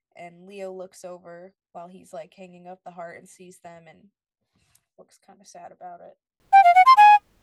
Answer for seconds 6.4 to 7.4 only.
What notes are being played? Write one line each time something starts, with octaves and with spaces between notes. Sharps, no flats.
G5
F5
F#5
C6
G#5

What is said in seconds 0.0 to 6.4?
and Leo looks over while he's like hanging up the heart and sees them and looks kind of sad about it.